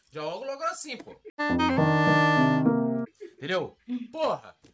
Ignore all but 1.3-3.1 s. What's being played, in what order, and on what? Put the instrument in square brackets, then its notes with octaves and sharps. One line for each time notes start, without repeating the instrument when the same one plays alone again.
[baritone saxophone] D4
[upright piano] F2
[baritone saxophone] D#4
C4
[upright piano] D#3 [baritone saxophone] D4
[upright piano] D#3
C3
A#3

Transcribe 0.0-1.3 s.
Já logo, logo assim, pô.